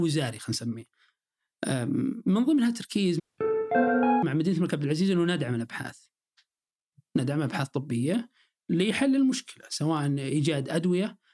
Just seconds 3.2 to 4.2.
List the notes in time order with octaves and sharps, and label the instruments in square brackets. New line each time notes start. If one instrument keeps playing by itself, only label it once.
[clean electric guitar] A4
[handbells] B3 A4 [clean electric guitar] C5 F5
[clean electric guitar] A#4
G#5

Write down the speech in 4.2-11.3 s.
مع مدينة الملك عبد العزيز إنه ندعم الأبحاث. ندعم أبحاث طبية لحل المشكلة سواء إيجاد أدوية